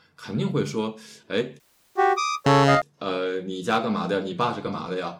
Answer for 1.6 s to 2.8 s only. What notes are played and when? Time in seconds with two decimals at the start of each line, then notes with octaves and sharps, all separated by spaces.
1.97 F#4 G4
2.17 D6 D#6
2.46 C#3 A4 C#5
2.67 D#5 F5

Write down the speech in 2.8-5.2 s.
呃，你家干嘛的呀？你爸是干嘛的呀？